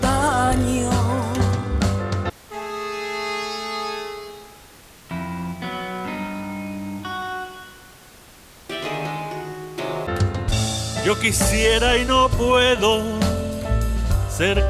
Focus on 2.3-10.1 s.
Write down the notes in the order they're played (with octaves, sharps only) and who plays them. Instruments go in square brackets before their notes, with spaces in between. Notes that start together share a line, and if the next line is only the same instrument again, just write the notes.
[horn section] A3 G#4
[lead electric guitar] F2 E4
F#3 B3
G2 D#4
F#4
[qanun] G4 D5 E5 G5
D3 D#3 G#4 A4
G#3
F#4
C3 D#3 F#3 G#3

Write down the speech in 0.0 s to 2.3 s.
daño